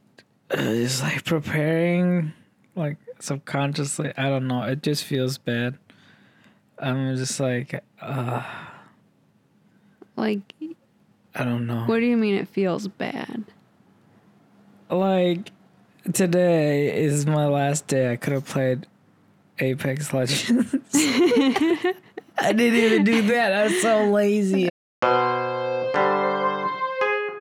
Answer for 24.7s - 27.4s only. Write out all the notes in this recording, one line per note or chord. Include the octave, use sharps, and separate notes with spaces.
B2 C5
D3 G3
G#4